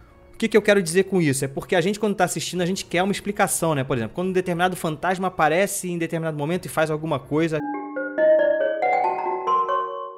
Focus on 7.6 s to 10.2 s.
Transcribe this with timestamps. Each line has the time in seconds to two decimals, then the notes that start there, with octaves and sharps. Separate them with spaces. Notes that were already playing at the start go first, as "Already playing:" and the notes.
Already playing: D4
7.74 G4
7.96 C5
8.18 E4 D#5
8.39 E4 D5
8.60 G#4 C#5
8.82 B4 F#5
8.93 G5
9.04 F#4 A5
9.19 A#5
9.26 F#4
9.47 A#4 C6
9.69 C#5 C#6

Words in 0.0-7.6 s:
O que, que eu quero dizer com isso? É porque a gente, quando está assistindo, a gente quer uma explicação, né? Por exemplo, quando um determinado fantasma aparece em determinado momento e faz alguma coisa, a